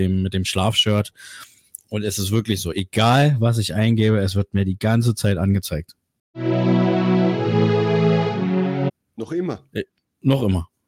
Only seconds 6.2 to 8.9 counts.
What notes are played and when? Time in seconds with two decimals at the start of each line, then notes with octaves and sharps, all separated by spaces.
6.34 B2 F#3 E4
7.29 A2 E3 G#4
8.24 C#3 F#3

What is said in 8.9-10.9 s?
Noch immer. Äh, noch immer.